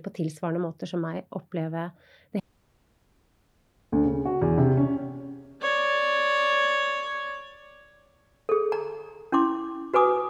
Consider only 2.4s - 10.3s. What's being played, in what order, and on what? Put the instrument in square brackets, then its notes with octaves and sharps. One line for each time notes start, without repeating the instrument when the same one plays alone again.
[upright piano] D2
C#3
F#4
E2
C3
C#4
[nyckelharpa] C#5 D5
[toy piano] G#4 A4
A#5
C#4 E4 C6 D6
F#4 B4 G#5 D6 D#6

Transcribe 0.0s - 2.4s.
på tilsvarende måter som meg, oppleve det